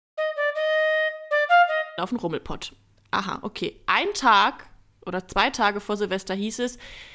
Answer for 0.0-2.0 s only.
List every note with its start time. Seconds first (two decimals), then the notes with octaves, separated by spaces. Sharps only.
0.18 D#5
0.36 D5
0.55 D#5
1.31 D5
1.49 F5
1.68 D#5